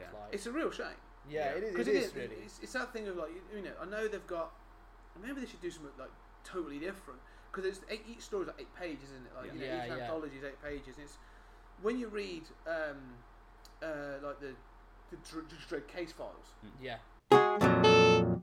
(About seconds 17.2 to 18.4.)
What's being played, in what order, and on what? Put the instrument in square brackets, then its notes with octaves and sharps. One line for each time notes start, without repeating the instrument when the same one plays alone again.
[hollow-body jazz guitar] G#3 F#4 G#4
F2 A#2 F#3
[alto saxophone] A4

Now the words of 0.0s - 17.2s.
Yeah. Like, It's a real shame. yeah, yeah. it is. Because It it is is really. It's, it's that thing of like you- you know I know they've got maybe they should do something like totally different because it's eight, each story's like eight pages, isn't it? Like you know, Yeah. each Yeah, yeah. anthology is eight pages. And it's when you read um, uh, like the the Dr- Judge Dredd case files yeah,